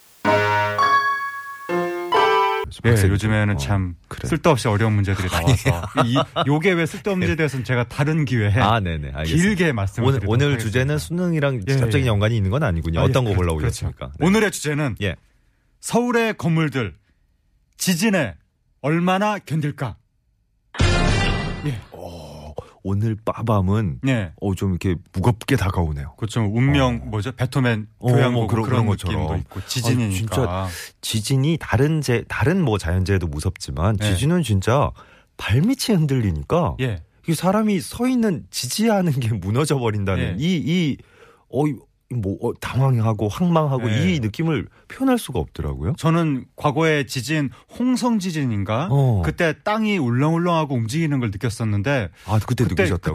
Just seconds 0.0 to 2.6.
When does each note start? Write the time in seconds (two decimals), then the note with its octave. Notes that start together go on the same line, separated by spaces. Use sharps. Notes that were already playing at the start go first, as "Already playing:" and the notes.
0.25 G#2 D#4
0.78 C#6 G#6
1.69 F3
2.12 G4 A4 B5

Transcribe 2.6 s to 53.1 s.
요즘 예, 학생들. 요즘에는 어, 참 그래. 쓸데없이 어려운 문제들이 나와서 이 요게 왜 쓸데없는 문제에 대해서는 제가 다른 기회에 아, 네네. 알겠습니다. 길게 말씀을 오늘 오늘. 주제는 수능이랑 예, 직접적인 예. 연관이 있는 건 아니군요. 아, 예, 어떤 거 그렇- 골라오셨습니까? 그렇죠. 네. 오늘의 주제는 예. 서울의 건물들 지진에 얼마나 견딜까? 오늘 빠밤은 예. 어, 좀 이렇게 무겁게 다가오네요. 그렇죠. 운명 뭐죠? 베토벤 어, 뭐뭐 그런- 그런, 것처럼. 있고 지진이니까. 아, 진짜 지진이 다른 재 다른 뭐 자연재해도 무섭지만 예. 지진은 진짜 발밑이 흔들리니까 예. 이 사람이 서 있는 지지하는 게 무너져 버린다는 예. 이이 어이 뭐 어, 당황하고 황망하고 예. 이 느낌을 표현할 수가 없더라고요. 저는 과거에 지진 홍성 지진인가 어. 그때 땅이 울렁울렁하고 움직이는 걸 느꼈었는데 아 그때, 그때 느끼셨다고요?